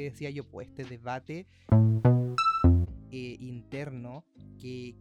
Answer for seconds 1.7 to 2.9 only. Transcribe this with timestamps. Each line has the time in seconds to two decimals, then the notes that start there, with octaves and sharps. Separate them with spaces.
1.72 A2
2.05 B2
2.38 E6
2.64 F2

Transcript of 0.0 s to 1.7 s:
decía yo, pues este debate